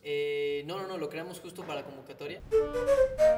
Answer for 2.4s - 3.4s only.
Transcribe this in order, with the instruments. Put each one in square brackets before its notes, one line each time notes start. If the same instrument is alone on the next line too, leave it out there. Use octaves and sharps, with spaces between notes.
[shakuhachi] A4
[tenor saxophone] D4
[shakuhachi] B4
C#5
C5
[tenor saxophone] A#3 [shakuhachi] D#5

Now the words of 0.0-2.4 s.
Eh, no, no, no, lo creamos justo para la convocatoria.